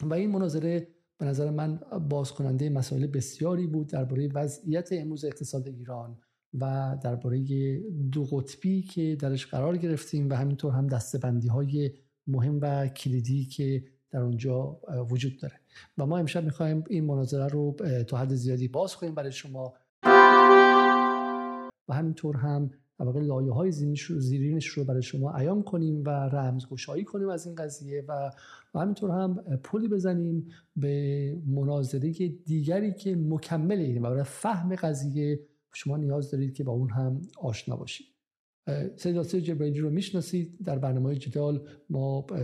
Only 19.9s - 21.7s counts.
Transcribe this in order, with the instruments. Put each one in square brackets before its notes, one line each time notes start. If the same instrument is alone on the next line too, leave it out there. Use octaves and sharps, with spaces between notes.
[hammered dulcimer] B3 F4 C5 E5 [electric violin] G4
[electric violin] G4